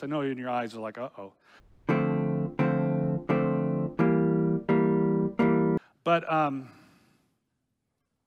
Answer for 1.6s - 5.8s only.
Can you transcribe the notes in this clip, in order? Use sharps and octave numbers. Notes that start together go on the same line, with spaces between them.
D3 F3 A3 C4
D3 F3 A3 C4
D3 F3 A3 C4
E3 G3 A#3
E3 G3 A#3
E3 G3 A#3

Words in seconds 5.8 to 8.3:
But um,